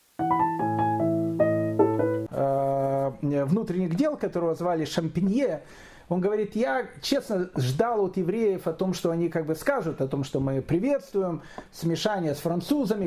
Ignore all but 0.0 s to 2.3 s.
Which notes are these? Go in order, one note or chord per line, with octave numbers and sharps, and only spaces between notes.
E3 F#5
B5
A5
A2 G#5
G#5
E3 E5
A2 D#5
A2 A4
B4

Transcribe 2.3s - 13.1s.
э, внутренних дел, которого звали Шампинье, Он говорит, я честно ждал от евреев о том, что они как бы скажут, о том, что мы приветствуем смешание с французами,